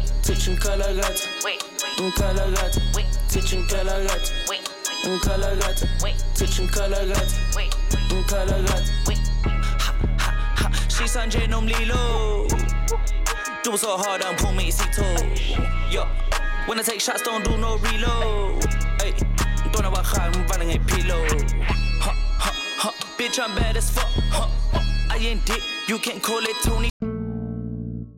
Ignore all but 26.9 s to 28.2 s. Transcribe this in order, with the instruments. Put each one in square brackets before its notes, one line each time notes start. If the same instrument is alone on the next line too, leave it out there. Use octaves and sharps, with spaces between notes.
[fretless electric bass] A#1 A3